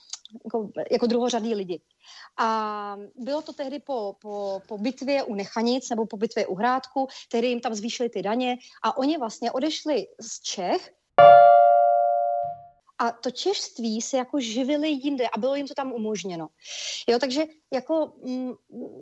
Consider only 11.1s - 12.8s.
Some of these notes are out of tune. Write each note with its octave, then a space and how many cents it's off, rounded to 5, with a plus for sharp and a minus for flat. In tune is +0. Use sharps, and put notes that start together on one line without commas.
D5 -20 F5 +0